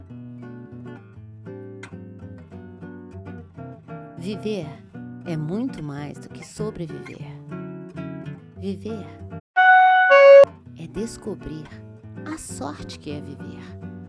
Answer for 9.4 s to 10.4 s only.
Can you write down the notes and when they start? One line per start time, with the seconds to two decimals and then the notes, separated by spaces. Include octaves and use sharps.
9.57 F#5
10.10 C#5